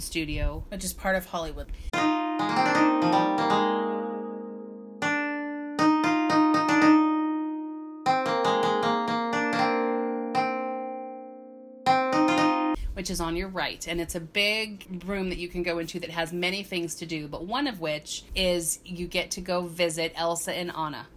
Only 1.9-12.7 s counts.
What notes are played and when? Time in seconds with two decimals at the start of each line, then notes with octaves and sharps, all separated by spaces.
1.93 D#4 F4
2.39 G#3
2.49 A#3
2.56 C4
2.65 D4
2.75 D#4
3.02 F3
3.12 G3
3.38 A#3
3.50 G#3
5.02 D4
5.79 D#4
6.04 F4
6.30 D#4
6.54 D#4
6.69 D4
6.82 D#4
8.06 C4
8.26 A#3
8.45 G#3
8.63 G#3
8.83 A#3
9.08 A#3
9.33 D4
9.53 A#3
9.59 C4
10.35 C4
11.86 C4
12.13 D#4
12.28 F4
12.38 D#4